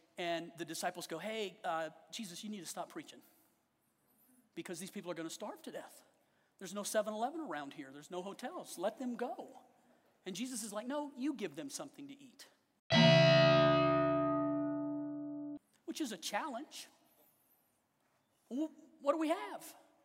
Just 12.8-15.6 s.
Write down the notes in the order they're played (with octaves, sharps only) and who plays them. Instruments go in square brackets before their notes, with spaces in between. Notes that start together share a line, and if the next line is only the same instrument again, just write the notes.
[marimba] C#3 E3 A#3 [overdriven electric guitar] D4 E5